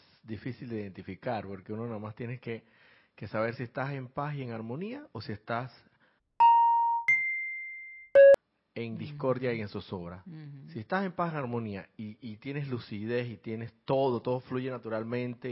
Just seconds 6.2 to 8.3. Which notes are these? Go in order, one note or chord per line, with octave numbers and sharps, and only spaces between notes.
A#5
C7
C#5